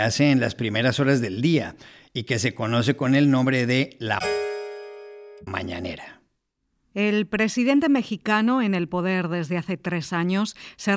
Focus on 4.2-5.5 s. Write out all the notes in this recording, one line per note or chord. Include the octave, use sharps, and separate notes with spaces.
G#4 A#4 D5 D#5 F#5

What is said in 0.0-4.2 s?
hace en las primeras horas del día y que se conoce con el nombre de La